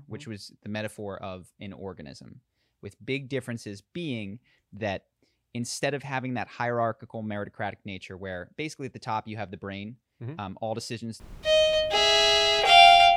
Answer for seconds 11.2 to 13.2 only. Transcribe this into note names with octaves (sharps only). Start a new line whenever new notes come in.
D#5
G#4 E5
F5 G5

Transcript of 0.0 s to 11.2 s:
mm-hmm. which was the metaphor of an organism, with big differences being that instead of having that hierarchical meritocratic nature where basically at the top you have the brain Mhm. um, all decisions